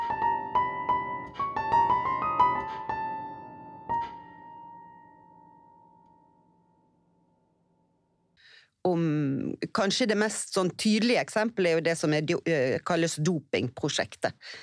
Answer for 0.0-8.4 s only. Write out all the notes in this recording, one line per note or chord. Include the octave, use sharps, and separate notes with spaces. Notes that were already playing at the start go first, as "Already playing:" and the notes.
Already playing: A#5
A5
A#5
B5
B5
C#6
A5
A#5
B5
C6
D#6
B5
A5
A5
A#5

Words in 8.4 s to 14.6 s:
om Kanskje det mest sånn tydelige eksempelet er jo det som er, eh, kalles dopingprosjektet.